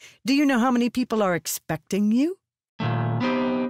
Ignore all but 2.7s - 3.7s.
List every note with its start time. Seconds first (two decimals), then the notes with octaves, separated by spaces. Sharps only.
2.80 A#2 D#3 A3
3.21 B3 C4 D#4 G4